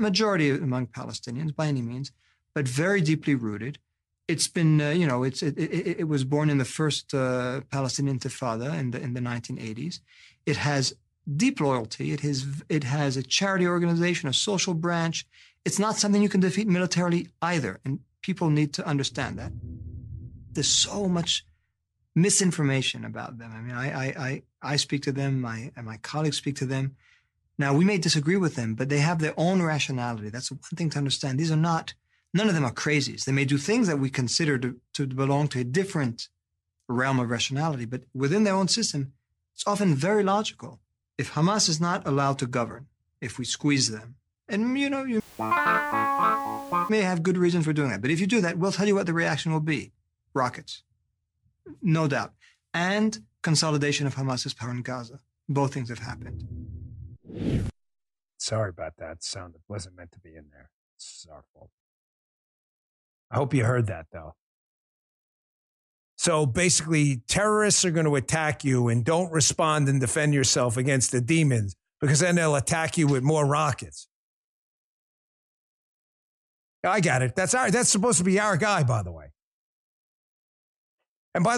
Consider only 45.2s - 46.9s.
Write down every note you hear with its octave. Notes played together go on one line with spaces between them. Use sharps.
A2
F4
D4
F3 A3
D4
A2 C#4
F3 A3
A2
F3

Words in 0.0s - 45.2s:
majority among Palestinians by any means, but very deeply rooted. It's been, uh, you know, it's, it, it, it, was born in the first uh, Palestinian Intifada in the, in the 1980s. It has deep loyalty. It has, it has a charity organization, a social branch. It's not something you can defeat militarily either. And people need to understand that. There's so much misinformation about them. I mean, I, I, I, I speak to them, my, and my colleagues speak to them. Now, we may disagree with them, but they have their own rationality. That's one thing to understand. These are not, none of them are crazies. They may do things that we consider to, to belong to a different realm of rationality, but within their own system, it's often very logical. If Hamas is not allowed to govern, if we squeeze them, and you know, you